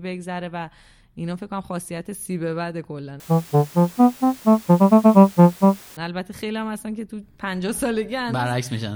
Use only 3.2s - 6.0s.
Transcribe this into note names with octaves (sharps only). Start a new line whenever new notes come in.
E3
D3
F3
B3
C4
A3
F3
G3
A3
A3
G3
F3
G3